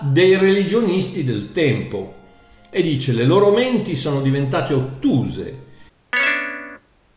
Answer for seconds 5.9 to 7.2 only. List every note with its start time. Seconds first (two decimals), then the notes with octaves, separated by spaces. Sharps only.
6.13 B3
6.16 C#5
6.20 C#4
6.23 E5
6.27 D4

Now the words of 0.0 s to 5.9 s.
dei religionisti del tempo e dice le loro menti sono diventate ottuse.